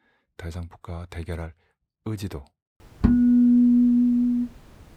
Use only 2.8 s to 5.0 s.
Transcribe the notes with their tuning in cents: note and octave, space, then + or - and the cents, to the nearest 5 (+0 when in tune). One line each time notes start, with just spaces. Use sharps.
B3 -25